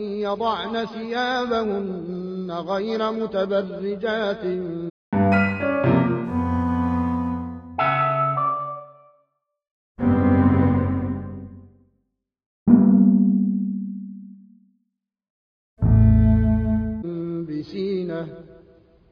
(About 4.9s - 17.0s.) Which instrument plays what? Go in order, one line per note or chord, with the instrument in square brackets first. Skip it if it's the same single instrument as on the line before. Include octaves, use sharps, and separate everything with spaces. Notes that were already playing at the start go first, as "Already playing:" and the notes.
[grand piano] G2
F6 B6 D#7
C#4 D5
C3 F3 A#3
[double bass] F2 B3
[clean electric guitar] C#3 A4 E5 F#5
D5
[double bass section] F#1 G#2 G3 B3 C4
[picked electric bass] G3 A#3 B3
[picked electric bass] A1 E2 [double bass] A3